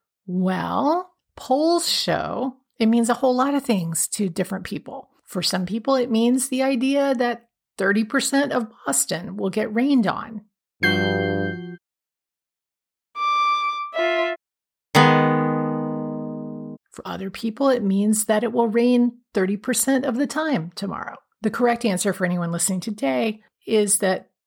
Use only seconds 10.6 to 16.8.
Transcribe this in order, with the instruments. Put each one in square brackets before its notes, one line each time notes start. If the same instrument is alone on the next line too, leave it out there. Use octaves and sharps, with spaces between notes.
[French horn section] G2 [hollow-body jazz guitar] F3 F#4 [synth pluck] G6 C7
[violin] D6
F4 E5
[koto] D#3 G#3 B3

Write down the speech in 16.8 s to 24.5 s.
For other people, it means that it will rain 30% of the time tomorrow. The correct answer for anyone listening today is that